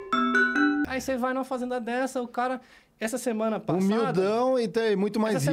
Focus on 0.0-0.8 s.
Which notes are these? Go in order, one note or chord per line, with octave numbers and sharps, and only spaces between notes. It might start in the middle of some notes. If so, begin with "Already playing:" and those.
Already playing: G4
B3 E6
G4 F#6
D4 F#6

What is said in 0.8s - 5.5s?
Aí você vai numa fazenda dessa, o cara. Essa semana passada. Humildão e tem muito mais Essa rico.